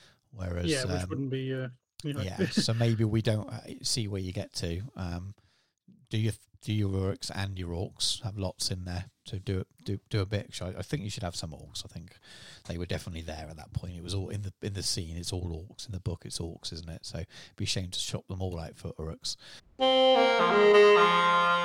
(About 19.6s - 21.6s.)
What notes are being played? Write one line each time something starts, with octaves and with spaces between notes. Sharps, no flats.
C4
A#3
F3
G#3
G#3
F3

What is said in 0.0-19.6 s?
Whereas, yeah, which um, wouldn't be. Uh, you know, yeah, so maybe we don't uh, see where you get to. Um, do your do your orcs and your orcs have lots in there to do it do do a bit? I, I think you should have some orcs. I think they were definitely there at that point. It was all in the in the scene. It's all orcs in the book. It's orcs, isn't it? So it'd be a shame to shop them all out for orcs.